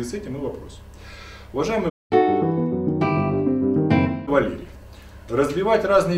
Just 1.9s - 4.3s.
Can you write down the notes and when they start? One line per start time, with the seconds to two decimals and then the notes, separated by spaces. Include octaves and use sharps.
2.12 D#4 F#4 A4
2.27 G2
2.42 E3
2.57 B3
2.72 F#2
2.87 D#3
3.01 G1 E4 G4
3.16 G1
3.31 G2
3.46 C4
3.61 G2
3.76 D#3
3.90 F#1 C4 E4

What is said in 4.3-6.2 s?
Валерий, развивать разные